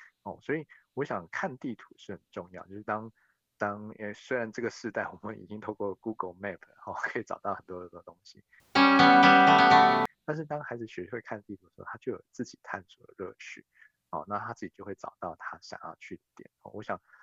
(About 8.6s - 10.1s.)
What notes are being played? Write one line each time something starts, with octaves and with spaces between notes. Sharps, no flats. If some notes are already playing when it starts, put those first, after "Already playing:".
G3 C#4
G3 B3
G3 B3
G3 A3
B3
B2 A3